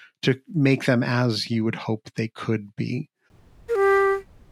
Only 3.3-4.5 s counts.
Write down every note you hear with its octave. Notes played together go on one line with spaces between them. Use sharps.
A#4
G4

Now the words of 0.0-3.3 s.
to make them as you would hope they could be.